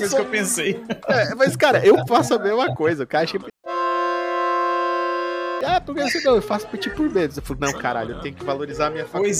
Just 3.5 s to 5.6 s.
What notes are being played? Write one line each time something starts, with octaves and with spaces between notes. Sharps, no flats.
F4 C5 C#5 E5 F5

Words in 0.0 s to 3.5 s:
coisa sou- que eu pensei. É, mas, cara, eu faço a mesma coisa. O cara chega,